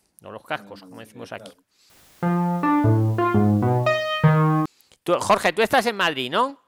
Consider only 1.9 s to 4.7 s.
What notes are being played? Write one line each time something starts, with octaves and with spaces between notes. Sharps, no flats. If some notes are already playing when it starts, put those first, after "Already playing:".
F3
D4
A2
F4
G#2
B2
D#5
D#3